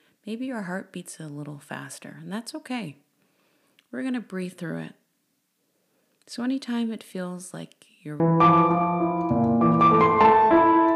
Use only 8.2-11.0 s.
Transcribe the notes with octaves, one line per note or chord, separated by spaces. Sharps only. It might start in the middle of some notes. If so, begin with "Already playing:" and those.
Already playing: E3
F3 D6
F3
E4
A#2
E3 D6
D6
A3
C6
A3 A5
E4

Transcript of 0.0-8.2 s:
Maybe your heart beats a little faster, and that's okay. We're going to breathe through it. So, anytime it feels like your